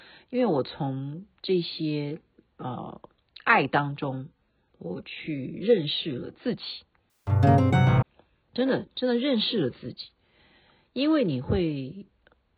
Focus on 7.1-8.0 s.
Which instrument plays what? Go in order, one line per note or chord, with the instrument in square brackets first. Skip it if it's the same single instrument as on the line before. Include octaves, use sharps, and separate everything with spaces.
[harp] G2 B2
[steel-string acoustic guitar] C#3 A#3
C4
[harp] C3 F#3 [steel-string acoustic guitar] F#5
[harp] A1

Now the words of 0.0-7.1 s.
因为我从这些呃爱当中，我去认识了自己，